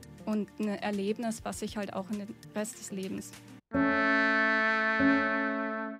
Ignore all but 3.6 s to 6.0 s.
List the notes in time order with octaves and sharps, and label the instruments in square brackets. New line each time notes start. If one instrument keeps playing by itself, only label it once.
[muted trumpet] A3 [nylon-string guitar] C#4
[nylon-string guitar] C#4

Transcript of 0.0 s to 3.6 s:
und ein Erlebnis, was sich halt auch in den Rest des Lebens